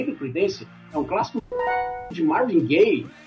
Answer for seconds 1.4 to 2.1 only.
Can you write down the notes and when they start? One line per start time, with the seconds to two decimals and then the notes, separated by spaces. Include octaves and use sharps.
1.52 B4
1.59 A#5
1.67 F#5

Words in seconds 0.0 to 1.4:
do Creedence, é um clássico